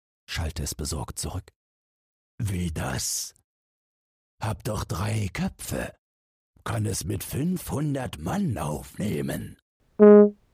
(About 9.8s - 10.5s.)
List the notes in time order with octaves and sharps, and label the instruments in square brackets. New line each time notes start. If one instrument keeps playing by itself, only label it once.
[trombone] G#3